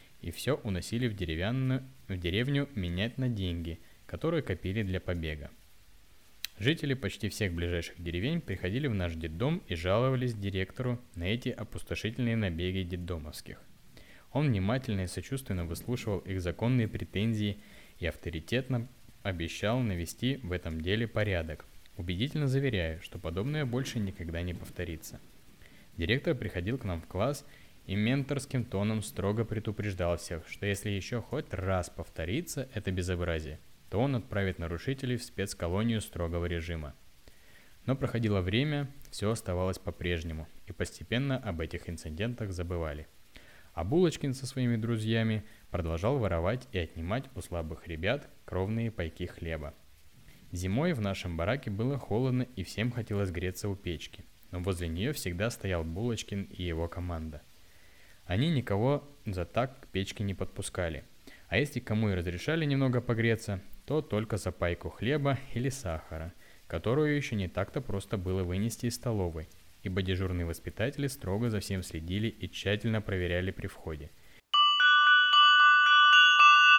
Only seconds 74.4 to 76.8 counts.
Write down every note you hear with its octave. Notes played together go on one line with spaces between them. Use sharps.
D6 F#7
F#6
F#6
D6 F#7
D6
F#6
F#6 F7
D6 E7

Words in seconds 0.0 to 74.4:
и все уносили в, деревянную, в деревню менять на деньги– которые копили для побега. Жители почти всех ближайших деревень приходили в наш детдом и жаловались директору на эти опустошительные набеги детдомовских. Он внимательно и сочувственно выслушивал их законные претензии и авторитетно обещал навести в этом деле порядок, убедительно заверяя, что подобное больше никогда не повторится. Директор приходил к нам в класс и менторским тоном строго предупреждал всех, что если еще хоть раз повторится это безобразие– то он отправит нарушителей в спецколонию строгого режима. Но проходило время, все оставалось по-прежнему, и постепенно об этих инцидентах забывали. А Булочкин со своими друзьями продолжал воровать и отнимать у слабых ребят кровные пайки хлеба. Зимой в нашем бараке было холодно и всем хотелось греться у печки, но возле нее всегда стоял Булочкин и его команда. Они никого за так к печке не подпускали, а если кому и разрешали немного погреться, то только за пайку хлеба или сахара, которую еще не так-то просто было вынести из столовой, ибо дежурные воспитатели строго за всем следили и тщательно проверяли при входе.